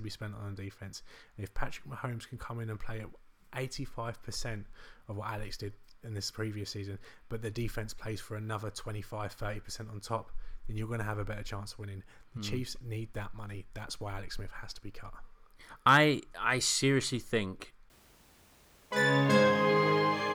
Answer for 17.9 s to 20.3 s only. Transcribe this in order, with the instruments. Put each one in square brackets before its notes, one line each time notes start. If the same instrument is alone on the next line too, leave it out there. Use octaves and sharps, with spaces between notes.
[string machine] C#3 C#5 [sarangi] G#3 [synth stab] B4 A6
[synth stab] G#2 C5 G#6 [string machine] D#3 G#4 [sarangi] C6
[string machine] D5 G#5 C7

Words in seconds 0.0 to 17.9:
be spent on defense. And if Patrick Mahomes can come in and play at 85% of what Alex did in this previous season, but the defense plays for another 25 30% on top, then you're going to have a better chance of winning. The Chiefs need that money. That's why Alex Smith has to be cut. I I seriously think,